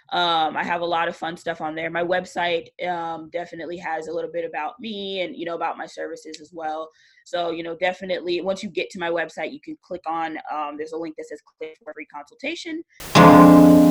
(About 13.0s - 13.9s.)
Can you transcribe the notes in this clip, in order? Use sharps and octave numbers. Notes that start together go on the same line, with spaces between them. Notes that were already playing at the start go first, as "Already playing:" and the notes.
F2 F3 G#3 D4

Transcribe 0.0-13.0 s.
Um, I have a lot of fun stuff on there. My website um, definitely has a little bit about me and you know about my services as well. So you know, definitely once you get to my website, you can click on. Um, there's a link that says "click for free consultation."